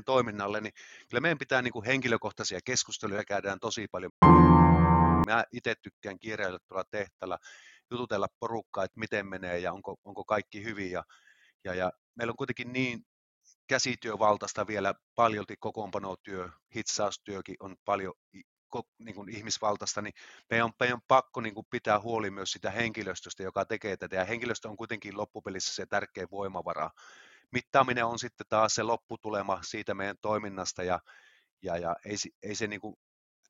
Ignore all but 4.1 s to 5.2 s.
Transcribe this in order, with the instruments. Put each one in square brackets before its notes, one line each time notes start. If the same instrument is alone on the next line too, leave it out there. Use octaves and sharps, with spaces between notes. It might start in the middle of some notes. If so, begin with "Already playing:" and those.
[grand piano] E2 D3 F3 C6